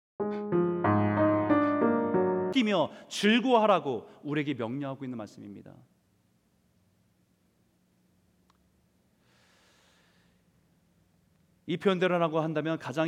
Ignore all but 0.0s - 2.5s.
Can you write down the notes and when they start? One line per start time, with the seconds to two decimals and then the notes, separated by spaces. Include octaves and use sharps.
0.20 G#3
0.52 F3
0.84 G#2
1.17 D#4
1.50 D4
1.81 A#3
2.14 F#3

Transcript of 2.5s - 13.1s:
뛰며 즐거워하라고 우리에게 명령하고 있는 말씀입니다. 이 표현대로라고 한다면 가장